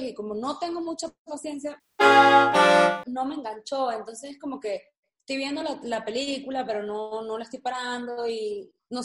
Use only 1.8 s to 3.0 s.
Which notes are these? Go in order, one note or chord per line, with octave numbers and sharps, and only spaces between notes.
A#2 C#4 F4 G#4
F3 G3 D4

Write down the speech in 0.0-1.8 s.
y como no tengo mucha paciencia,